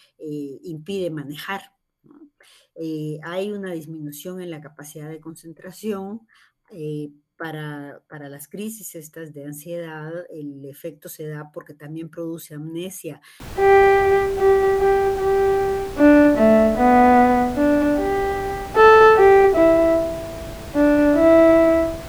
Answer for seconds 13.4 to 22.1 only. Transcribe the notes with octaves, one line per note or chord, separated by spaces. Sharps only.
G4
G4
G4
G4
D4
A3
B3
D4
G4
A4
G4
E4
D4
E4